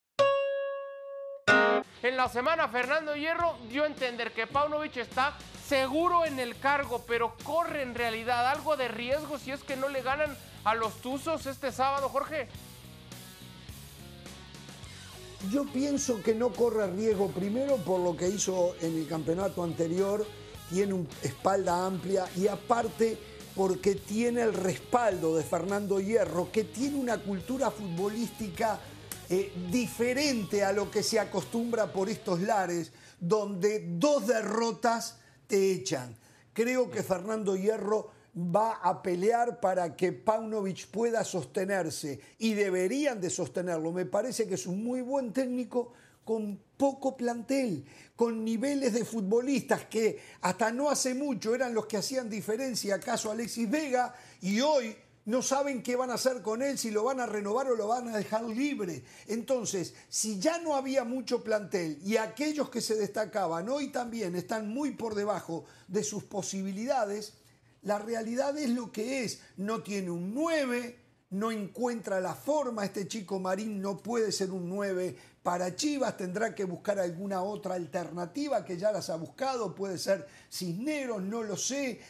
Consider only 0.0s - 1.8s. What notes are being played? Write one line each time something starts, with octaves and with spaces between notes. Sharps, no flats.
C#5
G#3 A#3 C4